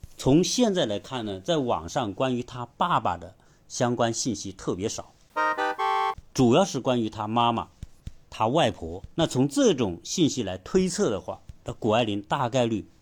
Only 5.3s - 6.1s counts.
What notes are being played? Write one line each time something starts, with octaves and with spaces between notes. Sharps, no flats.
D#4 A#4 C5 D#5 A#5
D#4 G4 B4 A5 B5
G4 A4 C6 C#6